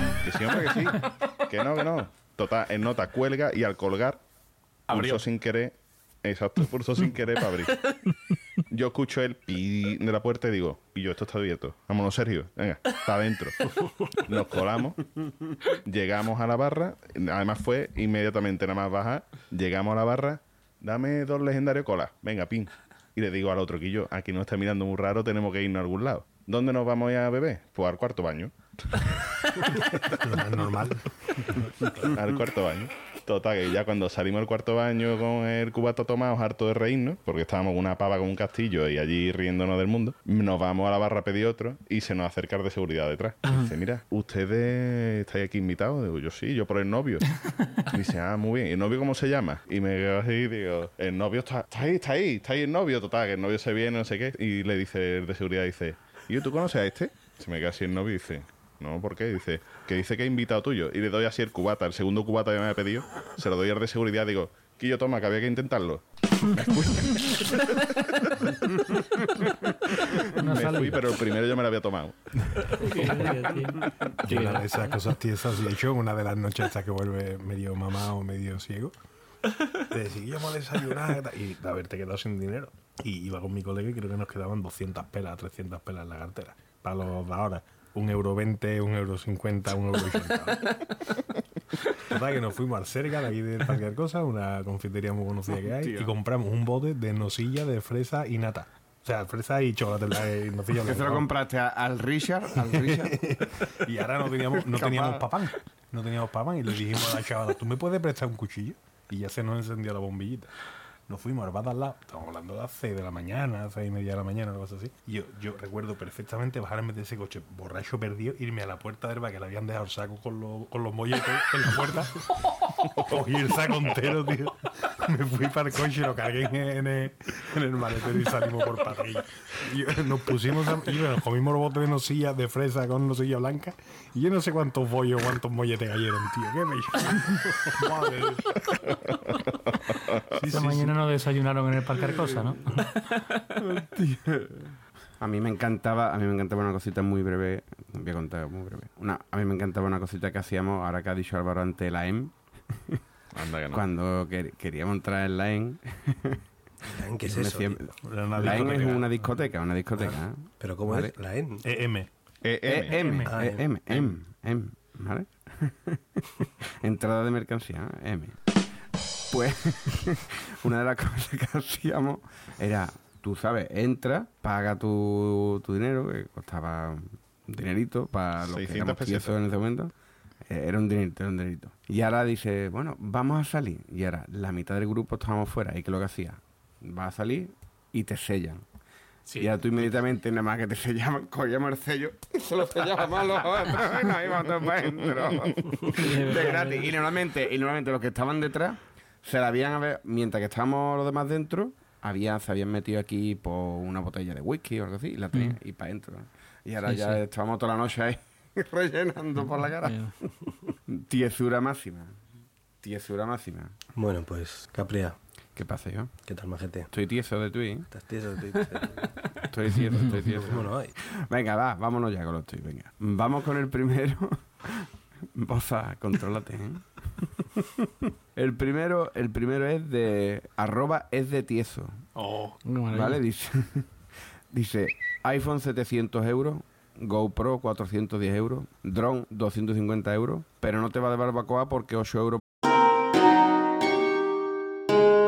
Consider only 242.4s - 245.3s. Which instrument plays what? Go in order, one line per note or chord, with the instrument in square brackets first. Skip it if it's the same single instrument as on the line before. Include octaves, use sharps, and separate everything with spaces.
[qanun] C4 A#4
F#3 D#4 F#4 D#5
G4 C#6
G#3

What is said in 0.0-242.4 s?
Que sí, hombre, que sí. Que no, que no. Total, en nota cuelga y al colgar, pulsó sin querer. Exacto, pulsó sin querer para abrir. Yo escucho el pi de la puerta y digo, y yo, esto está abierto. Vámonos, Sergio. Venga, está adentro. Nos colamos, llegamos a la barra. Además fue inmediatamente nada más bajar. Llegamos a la barra. Dame dos legendarios colas. Venga, pin. Y le digo al otro que yo, aquí nos está mirando muy raro, tenemos que irnos a algún lado. ¿Dónde nos vamos a ir a beber? Pues al cuarto baño. Lo más normal. al cuarto baño. Total, que ya cuando salimos del cuarto baño con el cubato tomado, harto de reírnos, porque estábamos con una pava con un castillo y allí riéndonos del mundo, nos vamos a la barra a pedir otro y se nos acerca el de seguridad detrás. Y dice, mira, ¿ustedes estáis aquí invitados? Digo, yo sí, yo por el novio. Y dice, ah, muy bien. ¿Y el novio cómo se llama? Y me quedo así y digo, el novio está, está ahí, está ahí, está ahí el novio, total, que el novio se viene, no sé qué. Y le dice el de seguridad, dice, ¿y tú conoces a este? Se me queda así el novio y dice, no, ¿por qué? Dice, que dice que he invitado tuyo. Y le doy así el cubata, el segundo cubata que me había pedido, se lo doy al de seguridad, digo, Quillo, toma, que había que intentarlo. Me fui. Me fui, pero el primero yo me lo había tomado. Yo una de esas cosas tiesas y he hecho una de las noches estas que vuelve medio mamá o medio ciego. De decir, íbamos a desayunar y de haberte quedado sin dinero. Y iba con mi colega y creo que nos quedaban 200 pelas, 300 pelas en la cartera. Para los de ahora. Un euro 20, un euro 50, un euro 80. Total, que nos fuimos al cerca de aquí de cualquier cosa, una confitería muy conocida que hay, y compramos un bote de nocilla de fresa y nata. O sea, fresa y chocolate, la nocilla ¿Que se lo compraste a- al Richard? ¿Al Richard? Y ahora no teníamos, no teníamos papán. No teníamos papán. Y le dijimos a la chavala, ¿tú me puedes prestar un cuchillo? Y ya se nos encendió la bombillita. Nos fuimos al bar al lado. Estamos hablando de las 6 de la mañana, 6 y media de la mañana, cosa así. Y yo, yo recuerdo perfectamente bajarme de ese coche borracho perdido, irme a la puerta del bar que le habían dejado el saco con, los- con los molletes en la puerta. Cogí el saco entero, tío. Me fui para el coche, lo cargué en, en el, en el maletero y salimos por. Y yo- nos pusimos a, y nos comimos los botes de nocilla de fresa con nocilla blanca. Y yo no sé cuántos bollos, cuántos molletes cayeron, tío. Qué bello. Madre Esta mañana no desayunaron en el Parque Arcosa, ¿no? A mí me encantaba, a mí me encantaba una cosita muy breve, voy a contar muy breve. Una, a mí me encantaba una cosita que hacíamos, ahora que ha dicho Álvaro ante la EM, Anda que no. cuando quer- queríamos entrar en la EM. ¿Qué es eso? la EM es una discoteca, una discoteca. ¿eh? Pero ¿cómo Vale. es? La EN. EM. Eh, Eh, M, Ah, eh, M, M, M, ¿vale? Entrada de mercancía. M. Pues una de las cosas que hacíamos era, tú sabes, entra, paga tu, tu dinero, que costaba un dinerito para los que 600 éramos pesetas. tiesos en ese momento. Eh, Era un dinerito, era un dinerito. Y ahora dice, bueno, vamos a salir. Y ahora la mitad del grupo estábamos fuera. ¿Y qué es lo que hacía? Vas a salir y te sellan. Sí. Y ahora tú inmediatamente, nada más que te sellaban, cogíamos el sello y se lo sellábamos a los otros y nos íbamos todos para adentro. De gratis. Y normalmente, y normalmente los que estaban detrás se la habían, a ver, mientras que estábamos los demás dentro, había, se habían metido aquí por una botella de whisky o algo así y la tenían y para adentro. Y ahora Sí, ya sí. estábamos toda la noche ahí rellenando por la cara. Tiesura máxima. Tiesura máxima. Bueno, pues, Capria, ¿Qué pasa, yo? ¿qué tal, majete? Estoy tieso de tuit. ¿Estás tieso? Estoy- Estoy tieso, estoy tieso. Venga, va, vámonos ya con los venga. Vamos con el primero. Boza, contrólate, ¿eh? El primero, el primero es de arroba es de tieso. Oh. ¿Vale? Dice, Dice, iPhone 700 euros, GoPro 410 euros, drone 250 euros, pero no te va de barbacoa porque 8 euros